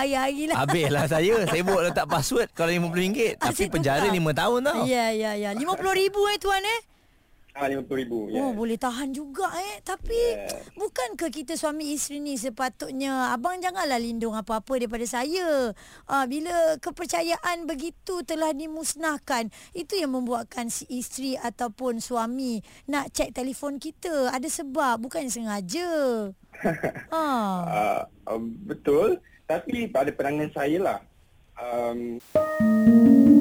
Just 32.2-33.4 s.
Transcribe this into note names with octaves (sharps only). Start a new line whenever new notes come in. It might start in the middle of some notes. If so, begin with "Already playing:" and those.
D#5
A3
A#3
C#4
D4